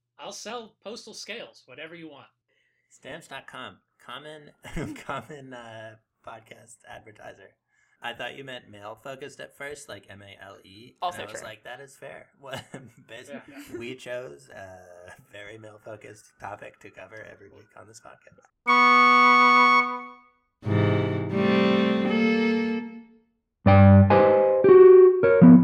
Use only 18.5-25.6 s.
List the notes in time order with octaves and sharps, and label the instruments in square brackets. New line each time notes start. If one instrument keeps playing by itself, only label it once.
[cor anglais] B3 [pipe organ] C#6
[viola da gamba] G#2 C3 E3
G3 A3 C4
A#3 A4
[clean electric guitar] G2 D5 G5
G4 B4 C5 D#5 G#5
F#4 G4
A#4 C#5
F3 B3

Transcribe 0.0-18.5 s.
i'll sell postal scales whatever you want Stamps.com, common, common uh, podcast advertiser. I thought you meant male focused at first, like M A L E. Also I was true. like, that is fair. What basically, Yeah. we chose a very male focused topic to cover every week on this podcast.